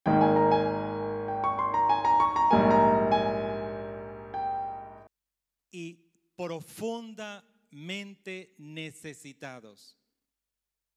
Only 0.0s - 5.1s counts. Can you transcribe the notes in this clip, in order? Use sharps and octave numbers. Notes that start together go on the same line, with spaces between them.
G#1 G#2 D#3 A#3 G5
G#5
A#5
G#5
G5
C#6
C6
A#5
G#5
A#5
C#6
A#5
A#1 G#2 G3 A#3 G#5
A#5
G#5
G5